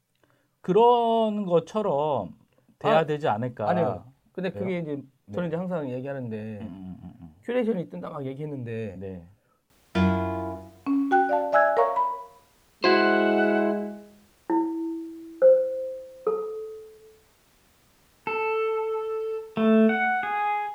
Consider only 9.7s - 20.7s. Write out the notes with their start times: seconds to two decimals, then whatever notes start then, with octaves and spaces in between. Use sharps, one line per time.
9.95 F#2 E4 F4
10.87 C#4
11.11 F#4 G5 F#6
11.29 D5 F5 A5
11.52 D5 E5 G#5 E6 F#6 G#6
11.77 A#4 C#5 F5 A#5 C#6
11.96 B5
12.84 G#3 E4 F#4 C5 F#5
14.50 E4
15.42 C5
16.27 A4
18.27 A4
19.57 A3
19.89 F#5
20.23 G#4